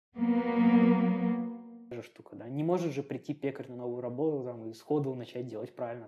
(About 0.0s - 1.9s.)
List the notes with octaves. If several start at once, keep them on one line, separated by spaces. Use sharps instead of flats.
F#3 A#3 B3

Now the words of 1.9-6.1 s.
же штука. Да? Не может же прийти пекарь на новую работу там, и сходу начать делать правильно.